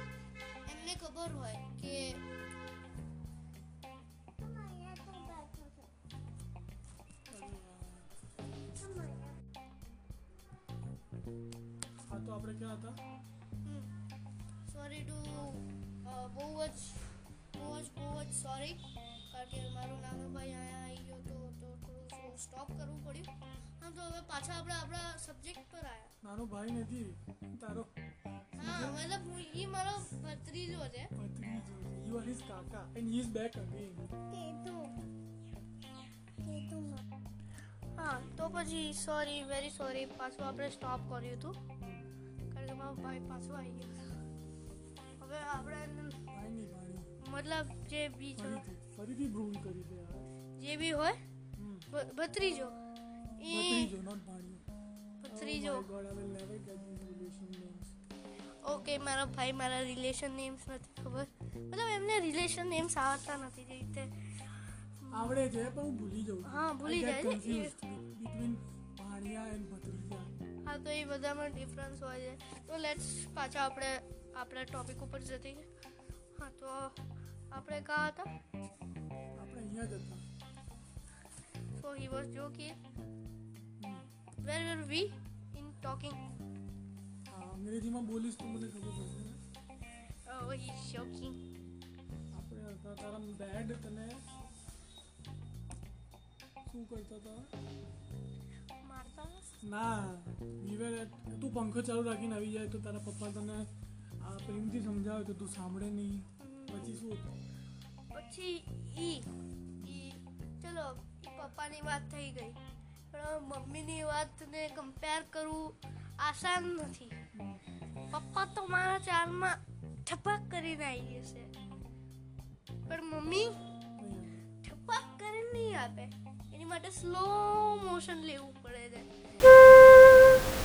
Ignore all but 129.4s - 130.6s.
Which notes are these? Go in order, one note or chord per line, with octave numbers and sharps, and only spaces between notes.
C5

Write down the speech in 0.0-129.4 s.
એમને ખબર હોય કે હા તો આપણે ક્યાં હતા? સોરી ટુ બહુ જ બહુ જ બહુ જ સોરી કારણ કે મારો નાનો ભાઈ અહીંયા આવી ગયો તો તો થોડું સ્ટોપ કરવું પડ્યું. હા તો હવે પાછા આપણે આપણા સબ્જેક્ટ પર આવ્યા નાનો ભાઈ નથી. તારો હા મતલબ હું ઈ મારો ભત્રીજો છે. ભત્રીજો યુ આર હિઝ કાકા and he is back again હા તો પછી સોરી વેરી સોરી પાછું આપણે સ્ટોપ કર્યું હતું. કારણ કે મારો ભાઈ પાછો આવી ગયો. હવે આપણે મતલબ જે બીજો છે ફરીથી ભૂલ કરી દે યાર જે બી હોય ભત્રીજો. એ ભત્રીજો નોટ પાણી ભત્રીજો. Oh. ઓકે મારા ભાઈ મારા રિલેશન નેમ્સ નથી ખબર. મતલબ એમને રિલેશન નેમ્સ આવડતા નથી જે રીતે. આવડે છે પણ હું ભૂલી જાઉં હા, ભૂલી જાય છે. બિટવીન પાણીયા એન્ડ ભત્રીજા. હા તો એ બધામાં ડિફરન્સ હોય છે. તો લેટ્સ પાછા આપણે આપણા ટોપિક ઉપર જતી હા તો આપણે કાં હતા? આપણે અહીંયા જ હતા. So he was joking hmm. Where where we in talking હા, અંગ્રેજીમાં બોલીશ તો મને ખબર પડશે ને. ઓ હી શોકિંગ આપણે હતા તારા ડેડ તને શું કરતા હતા? મારતા? ના we તું પંખો ચાલુ રાખીને આવી જાય તો તારા પપ્પા તને આ પ્રેમથી સમજાવે તો તું સાંભળે નહીં. પછી શું હતું? પછી ઈ ઈ ચલો પપ્પાની વાત થઈ ગઈ. પણ મમ્મીની વાતને કમ્પેર કરવું આસાન નથી. પપ્પા તો મારા ચારમાં ઠપક કરીને આવી જશે. પણ મમ્મી ઠપક કરીને નહીં આપે. માટે સ્લો મોશન લેવું પડે છે.